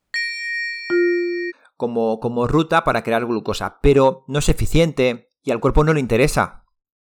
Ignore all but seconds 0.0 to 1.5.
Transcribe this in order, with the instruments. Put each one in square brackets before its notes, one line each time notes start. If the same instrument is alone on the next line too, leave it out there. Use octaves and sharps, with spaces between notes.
[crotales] A#6 D7
[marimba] F4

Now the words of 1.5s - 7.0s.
como, como ruta para crear glucosa, pero no es eficiente y al cuerpo no le interesa.